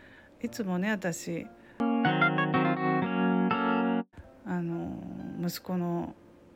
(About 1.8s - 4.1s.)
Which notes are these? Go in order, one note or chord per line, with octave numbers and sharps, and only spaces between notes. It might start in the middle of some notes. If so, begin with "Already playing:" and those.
Already playing: A#3 C#4
D#3 F#3 C4 F#5
F5
C#5
D#3 F#3 C4 F#4
F4
F#4
F#3 A#3 C#4
F#3 A#3 C#4 A4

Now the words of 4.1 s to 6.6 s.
あの息子の、